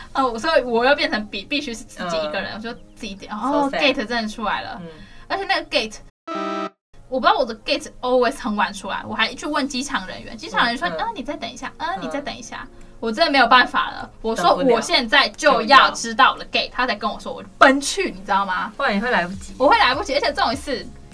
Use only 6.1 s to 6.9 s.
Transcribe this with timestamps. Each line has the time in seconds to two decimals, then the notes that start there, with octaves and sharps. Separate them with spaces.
6.28 E4
6.31 D#4
6.35 G3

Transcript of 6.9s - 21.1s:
我不知道我的 gate always 很晚出来，我还去问机场人员，机场人员说：“啊，你再等一下，啊，你再等一下。” 我真的没有办法了，我说我现在就要知道了。gate，他才跟我说我奔去，你知道吗？不然你会来不及，我会来不及，而且这种一次，